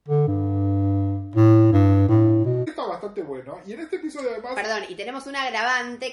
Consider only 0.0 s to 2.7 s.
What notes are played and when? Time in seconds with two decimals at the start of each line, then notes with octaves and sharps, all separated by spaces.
0.08 D3
0.27 G2
1.36 A2
1.72 G2
2.09 A2
2.45 B2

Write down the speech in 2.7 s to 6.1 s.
está bastante bueno y en este episodio además... Perdón, y tenemos un agravante